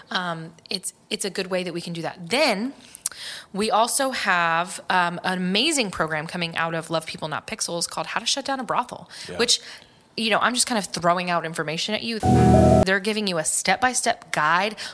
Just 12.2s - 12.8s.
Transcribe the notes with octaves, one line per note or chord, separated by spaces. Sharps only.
E2 B2 G3 A#3 F#5
D#5
E5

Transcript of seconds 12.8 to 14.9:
They're giving you a step by step guide,